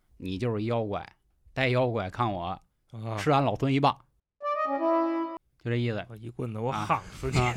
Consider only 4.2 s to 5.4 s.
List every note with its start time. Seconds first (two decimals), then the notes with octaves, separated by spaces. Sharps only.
4.43 D5
4.55 D#5
4.67 C#4
4.79 E4